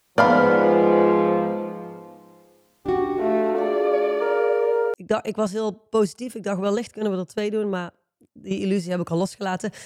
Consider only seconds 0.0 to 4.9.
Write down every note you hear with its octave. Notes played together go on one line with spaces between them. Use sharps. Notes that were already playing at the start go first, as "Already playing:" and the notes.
G#2 F3 B3 D5 F5 B5
D4 F#4 G4
A3 F4
G#4 D5 F5
A#4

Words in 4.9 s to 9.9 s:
Ik, dacht, ik was heel positief. Ik dacht, wellicht kunnen we er twee doen. Maar die illusie heb ik al losgelaten.